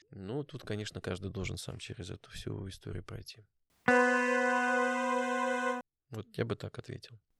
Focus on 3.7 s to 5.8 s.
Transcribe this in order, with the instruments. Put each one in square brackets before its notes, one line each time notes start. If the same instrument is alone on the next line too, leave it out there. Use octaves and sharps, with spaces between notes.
[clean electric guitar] B3 [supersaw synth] B4 C5